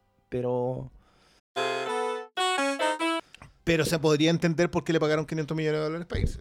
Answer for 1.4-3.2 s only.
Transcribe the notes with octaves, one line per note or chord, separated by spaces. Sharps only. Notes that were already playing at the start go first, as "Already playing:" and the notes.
C3 F4 G#4 A4
B3 A4
F#4
C#4
D#4 E4 A4 C5 D#5
E4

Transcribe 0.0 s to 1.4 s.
Pero.